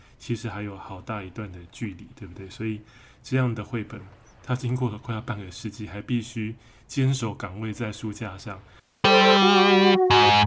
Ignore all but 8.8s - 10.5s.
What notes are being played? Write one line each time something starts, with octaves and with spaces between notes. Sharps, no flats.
G3 A4 C5
F#4
G#2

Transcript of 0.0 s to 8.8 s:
其实还有好大一段的距离，对不对？所以这样的绘本。他经过了快要半个世纪，还必须坚守岗位在书架上，